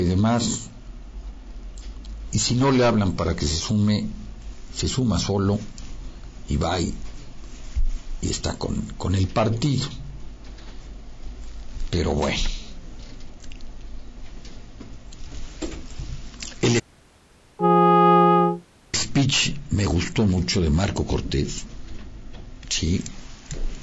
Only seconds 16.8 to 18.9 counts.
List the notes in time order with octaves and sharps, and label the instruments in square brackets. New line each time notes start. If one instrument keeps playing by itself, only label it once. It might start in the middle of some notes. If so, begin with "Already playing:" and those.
[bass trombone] F3 [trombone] G#4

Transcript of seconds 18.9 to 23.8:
speech me gustó mucho de Marco Cortés. Sí.